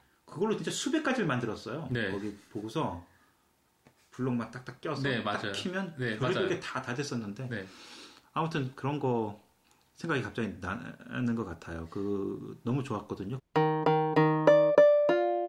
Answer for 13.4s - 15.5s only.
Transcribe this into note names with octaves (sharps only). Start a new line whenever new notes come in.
D#3
D#3
D#3
D5
D5
F4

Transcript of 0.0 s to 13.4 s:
그걸로 진짜 수백 가지를 만들었어요. 네. 거기 보고서 블록만 딱딱 껴서 네, 딱. 키면 네, 별의별 맞아요. 게 다, 다 됐었는데 네. 아무튼 그런 거 생각이 갑자기 나는 것 같아요. 그 너무 좋았거든요.